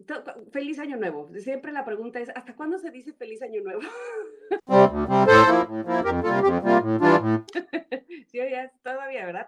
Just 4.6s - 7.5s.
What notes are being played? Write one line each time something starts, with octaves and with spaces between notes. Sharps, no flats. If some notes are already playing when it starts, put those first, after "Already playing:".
C3 G3 C4
D2
C3 G3 C4
A2 A4 C5
F3 A#3 E4
A2
F3 A#3 E4
F2 G4 A#4
C3 G3 A#3 F4 A4
F2 G4
C3 G3 A#3 F4
A2
E3 G3 D4 F4
A2